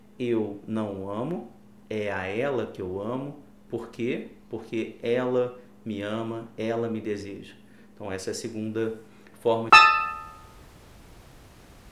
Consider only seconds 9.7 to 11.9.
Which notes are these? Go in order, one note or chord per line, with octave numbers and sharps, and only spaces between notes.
A5 D#6 E6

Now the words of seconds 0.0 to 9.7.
Eu não amo, é a ela que eu amo, por quê? Porque ela me ama, ela me deseja. Então essa é a segunda forma